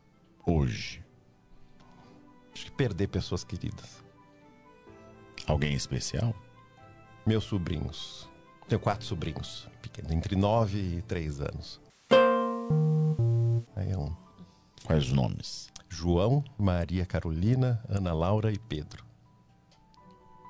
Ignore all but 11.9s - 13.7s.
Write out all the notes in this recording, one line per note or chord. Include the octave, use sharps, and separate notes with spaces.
A#3 C5
D#3
A#2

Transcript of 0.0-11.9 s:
hoje? Acho que perder pessoas queridas. Alguém especial? Meus sobrinhos. Tenho quatro sobrinhos pequenos, entre nove e três anos.